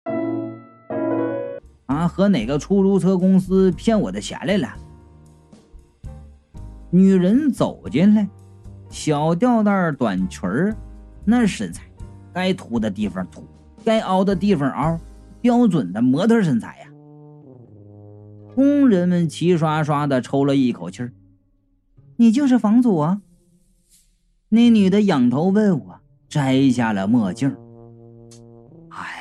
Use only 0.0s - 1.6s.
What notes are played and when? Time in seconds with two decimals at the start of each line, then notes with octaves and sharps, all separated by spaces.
0.06 A#2 A#3 C#4 E4 E5
0.90 A#2 A#3 C#4 E4 D#5
1.11 B4
1.18 C#5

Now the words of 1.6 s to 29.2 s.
啊，和哪个出租车公司骗我的钱来了。女人走进来，小吊带短裙儿，那身材，该凸的地方凸，该凹的地方凹，标准的模特身材呀。工人们齐刷刷的抽了一口气儿。你就是房主啊？那女的仰头问我。摘下了墨镜，哎